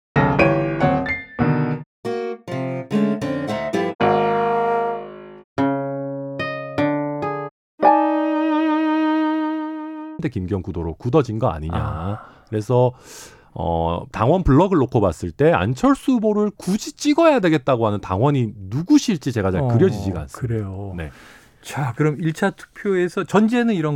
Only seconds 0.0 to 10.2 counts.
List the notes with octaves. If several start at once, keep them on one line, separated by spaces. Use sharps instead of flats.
D#1 B1 C#3 A4 A#6
G1 E3 G4 C#5 D7 D#7
D#1 C4 C#5 F#5
A6 C7
B2 D3 D#3
A#3 F#4
C3 F3
D3 G#3 A3 C#4
F2 D3 C4 C#4
D2 D#4 C5 E5 F#5
G2 F3 B3 E4 G4 A4
G#1 A#3
C#3
D#5
D3
G#4
D#4 D5 G#5 A5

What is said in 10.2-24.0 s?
대 김경 구도로 굳어진 거 아니냐. 아. 그래서 어, 당원 블럭을 놓고 봤을 때 안철수 후보를 굳이 찍어야 되겠다고 하는 당원이 누구실지 제가 잘 어, 그려지지가 않습니다. 그래요. 네. 자, 그럼 1차 투표에서 전제는 이런